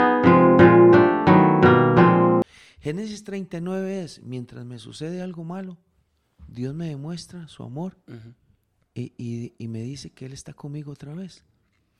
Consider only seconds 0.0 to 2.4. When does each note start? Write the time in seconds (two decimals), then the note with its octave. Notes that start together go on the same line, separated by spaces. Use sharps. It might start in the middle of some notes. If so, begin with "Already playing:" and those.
Already playing: B3 D#4 G#4
0.23 C3 F3 G#3
0.59 A#2 F3 G#3
0.93 A3 D4 G4
1.27 D#3 F#3 B3 E4
1.63 B2 G3 A#3
1.97 A#2 F3 G#3 C4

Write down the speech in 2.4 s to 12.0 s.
Génesis 39 es, mientras me sucede algo malo, Dios me demuestra su amor y- y me dice que Él está conmigo otra vez.